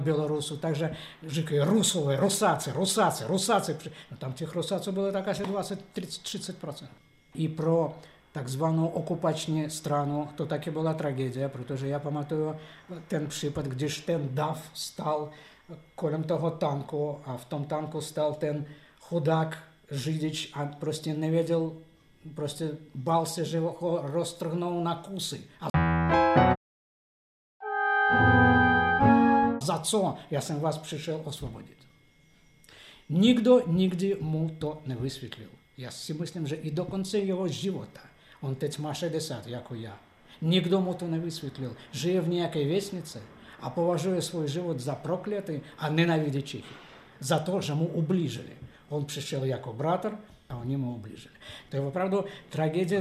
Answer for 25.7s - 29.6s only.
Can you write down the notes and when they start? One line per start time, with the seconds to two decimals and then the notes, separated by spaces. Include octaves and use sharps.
25.74 E2
26.09 E4 C5 G#5
26.36 F2 B2 F#3 F#5
27.64 G#4 G5
28.09 F2 A2 B3
29.00 A#3 C#4 G#5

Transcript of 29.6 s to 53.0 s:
za co? Já jsem vás přišel osvobodit. Nikdo nikdy mu to nevysvětlil. Já si myslím, že i do konce jeho života, on teď má 60 jako já, Nikdo mu to nevysvětlil. Žije v nějaké vesnici a považuje svůj život za prokletý a nenávidí Čechy. Za to, že mu ublížili. On přišel jako bratr a oni mu ublížili. To je opravdu tragédie